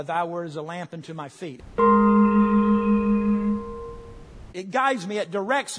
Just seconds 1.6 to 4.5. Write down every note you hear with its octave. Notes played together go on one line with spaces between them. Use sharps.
G#3 A#4 C6